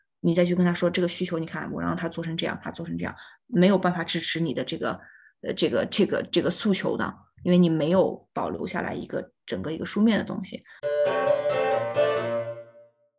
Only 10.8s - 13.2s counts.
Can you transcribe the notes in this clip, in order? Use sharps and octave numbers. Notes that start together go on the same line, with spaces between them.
D3
F#3 A3 C4
D3
F#3 A3 C4
A#2
F3 A3 D4
A#2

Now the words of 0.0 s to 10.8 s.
你再去跟他说这个需求，你看我让他做成这样，他做成这样，没有办法支持你的这个呃这个这个这个诉求的，因为你没有保留下来一个整个一个书面的东西。